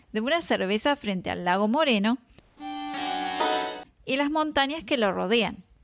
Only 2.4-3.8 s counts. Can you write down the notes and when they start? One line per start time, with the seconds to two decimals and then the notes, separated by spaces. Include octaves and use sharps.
2.59 D4 G5
2.94 C#4 F#4
3.40 D#4 A4 B4 F#5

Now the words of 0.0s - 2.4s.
de una cerveza frente al lago Moreno